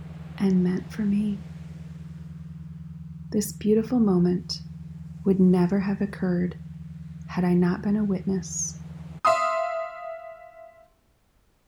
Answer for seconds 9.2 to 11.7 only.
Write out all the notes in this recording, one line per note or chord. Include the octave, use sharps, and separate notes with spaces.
E5 F5 C6 D#6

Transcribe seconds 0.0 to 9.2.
and meant for me. This beautiful moment would never have occurred had I not been a witness,